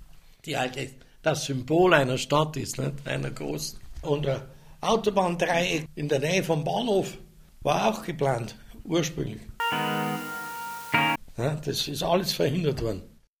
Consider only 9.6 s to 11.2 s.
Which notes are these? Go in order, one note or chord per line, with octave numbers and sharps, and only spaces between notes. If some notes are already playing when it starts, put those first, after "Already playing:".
Already playing: A#4
D#3 G#3 B3
D#3 A#3 C#4 A#4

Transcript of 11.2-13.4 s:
Das ist alles verhindert worden.